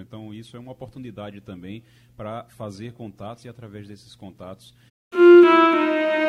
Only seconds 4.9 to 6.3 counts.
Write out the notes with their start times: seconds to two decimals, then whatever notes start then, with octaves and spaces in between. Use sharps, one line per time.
5.14 F4
5.46 E4
5.78 D#4